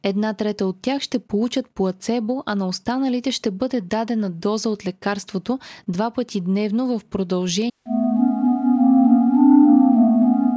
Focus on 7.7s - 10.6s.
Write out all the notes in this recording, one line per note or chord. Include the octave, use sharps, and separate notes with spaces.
A3 B3
B3 C#4
B3 C#4
A#3 C4
B3 C#4
C4 D4
A#3 C4
A3 B3
B3 C#4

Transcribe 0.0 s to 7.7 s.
Една трета от тях ще получат плацебо, а на останалите ще бъде дадена доза от лекарството два пъти дневно в продължение